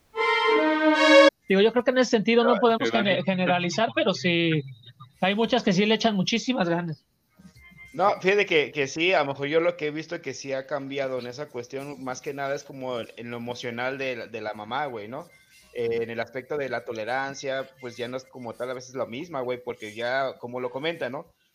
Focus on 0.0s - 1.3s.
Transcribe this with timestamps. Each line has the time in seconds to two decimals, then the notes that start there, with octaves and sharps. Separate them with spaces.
0.17 A4 A#4 C6
0.54 D#4
0.92 C#5